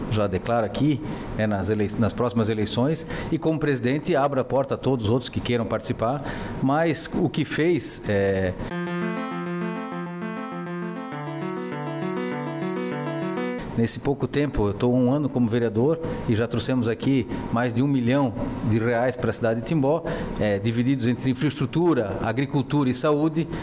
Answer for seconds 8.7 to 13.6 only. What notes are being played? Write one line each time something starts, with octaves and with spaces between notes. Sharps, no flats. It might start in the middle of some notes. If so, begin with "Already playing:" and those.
F3
F3
A3
C4
F3
F3
A3
C4
F3
F3
A3
C4
F3
F3
A3
C4
D3
E4
F#3
B3
D3
E4
F#3
B3
D3
E4
F#3
B3
D3
E4
F#3
B3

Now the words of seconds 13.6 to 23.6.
nesse pouco tempo, eu estou um ano como vereador e já trouxemos aqui mais de um milhão de reais para a cidade de Timbó, é, divididos entre infraestrutura, agricultura e saúde,